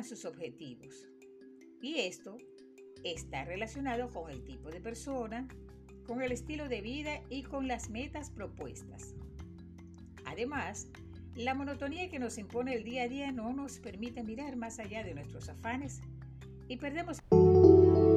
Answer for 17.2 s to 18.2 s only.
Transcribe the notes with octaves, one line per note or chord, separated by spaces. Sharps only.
F#2 E3 G3 F#4 A4
F#4
E4 G4
E4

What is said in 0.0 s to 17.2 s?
sus objetivos. Y esto está relacionado con el tipo de persona, con el estilo de vida y con las metas propuestas. Además, la monotonía que nos impone el día a día no nos permite mirar más allá de nuestros afanes y perdemos